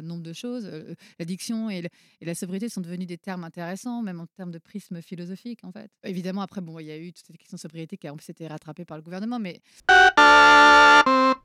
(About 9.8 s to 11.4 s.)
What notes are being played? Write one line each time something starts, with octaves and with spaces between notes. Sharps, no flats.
F#4 G4 F#5
D4 A4 A5 F6
C4